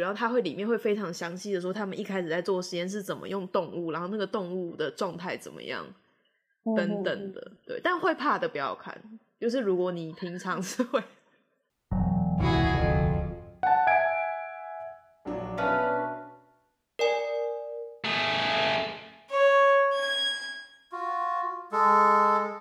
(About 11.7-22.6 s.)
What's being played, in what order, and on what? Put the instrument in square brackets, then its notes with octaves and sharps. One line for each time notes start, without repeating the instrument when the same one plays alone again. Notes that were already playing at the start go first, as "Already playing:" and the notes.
[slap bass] E1 [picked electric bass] F#3
[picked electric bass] D#1 C2 G#2 [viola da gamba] E4 F#4 G#4
[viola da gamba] F2 [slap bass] D3
[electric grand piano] F#5 G#5 A5
E5 F#5 G#5 G#6 D7
[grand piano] A#1 F#3 D4
[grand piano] B2 D4 [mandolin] C#4 B4 F5 [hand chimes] E5 A5 F#6
[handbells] A#4 D5 G#5
[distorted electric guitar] A3 G#4
[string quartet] C#5
G#6
[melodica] F4 F#4
G#3 A4